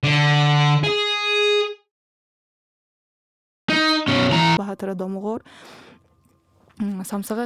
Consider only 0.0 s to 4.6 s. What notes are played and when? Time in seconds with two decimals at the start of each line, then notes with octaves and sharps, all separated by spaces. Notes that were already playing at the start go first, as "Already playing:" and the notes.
0.03 D3
0.84 G#4
3.70 D#4
4.08 B2 C#4
4.32 E3 A#5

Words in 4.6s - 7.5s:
баха тэр домгоор самсага